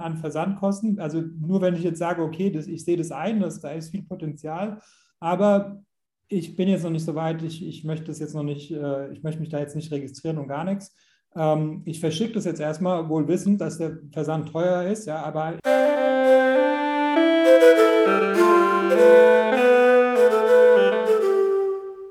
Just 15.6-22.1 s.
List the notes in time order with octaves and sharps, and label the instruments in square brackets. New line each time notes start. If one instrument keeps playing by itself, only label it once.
[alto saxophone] C4 [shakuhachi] D5
[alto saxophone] D4
C4
[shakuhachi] C5
[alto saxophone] D4
E4
[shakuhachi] C5
B4
A4
[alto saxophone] G3
G3
[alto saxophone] A3 [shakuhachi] F4
[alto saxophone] G3
[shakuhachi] C5
[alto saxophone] A3 [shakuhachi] B4
[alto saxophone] C4
[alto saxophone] B3 [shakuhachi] B4
[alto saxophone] A3 [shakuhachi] B4
[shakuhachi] A4
B4
[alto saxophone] G3
A3
[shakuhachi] A4
G4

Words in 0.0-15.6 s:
an Versandkosten? Also nur wenn ich jetzt sage, okay, das, ich sehe das ein, dass da ist viel Potenzial, aber ich bin jetzt noch nicht so weit, ich, ich möchte das jetzt noch nicht, äh, ich möchte mich da jetzt nicht registrieren und gar nichts. Ähm, ich verschicke das jetzt erstmal, wohl wissend, dass der Versand teuer ist, ja, aber